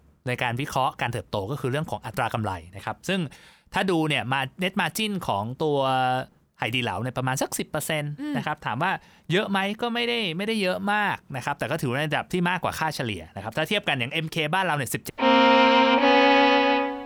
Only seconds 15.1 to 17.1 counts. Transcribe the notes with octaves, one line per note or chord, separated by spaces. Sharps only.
A#3 C4
B3 C#4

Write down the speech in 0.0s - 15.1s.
ในการวิเคราะห์การเติบโตก็คือเรื่องของอัตรากำไรนะครับ ซึ่งถ้าดูเนี่ยมาเน็ตมาจินของตัว ไหดีเหลาเนี่ยประมาณสัก 10%นะครับถามว่า เยอะไหมก็ไม่ได้ไม่ได้เยอะมากนะครับแต่ก็ถือว่าในระดับที่มากกว่าค่าเฉลี่ยนะครับถ้าเทียบกันอย่าง MK บ้านเราเนี่ย